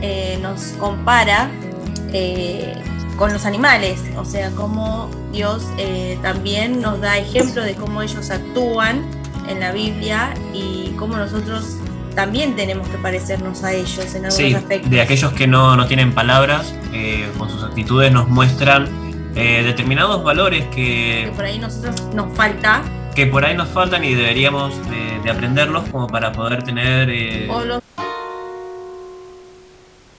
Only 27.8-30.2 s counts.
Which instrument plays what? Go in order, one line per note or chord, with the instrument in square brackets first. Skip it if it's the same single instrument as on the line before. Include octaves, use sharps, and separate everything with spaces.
[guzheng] F4 F#4 A4 A#4 D#5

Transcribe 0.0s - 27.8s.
eh, nos compara eh, con los animales, o sea, cómo Dios eh, también nos da ejemplo de cómo ellos actúan en la Biblia y cómo nosotros también tenemos que parecernos a ellos en algunos Sí, aspectos. de aquellos que no, no tienen palabras, eh, con sus actitudes nos muestran eh, determinados valores que que, por ahí nosotros nos falta que por ahí nos faltan y deberíamos de, de aprenderlos como para poder tener... eh, o lo